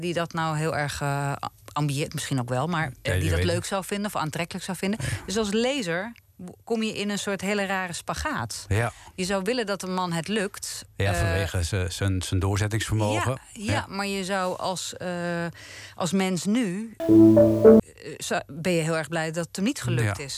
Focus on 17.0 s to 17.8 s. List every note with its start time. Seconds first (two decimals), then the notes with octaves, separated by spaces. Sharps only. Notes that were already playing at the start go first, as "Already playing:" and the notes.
Already playing: E4
17.08 A2
17.36 D5
17.64 A3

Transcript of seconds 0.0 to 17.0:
die dat nou heel erg eh ambieert, misschien ook wel... maar Ja, die dat leuk zou vinden of aantrekkelijk zou vinden. Dus als lezer kom je in een soort hele rare spagaat. Ja, Je zou willen dat een man het lukt. ja Eh, vanwege z'n- zijn, zijn doorzettingsvermogen. ja, ja, maar je zou als, eh, als mens nu...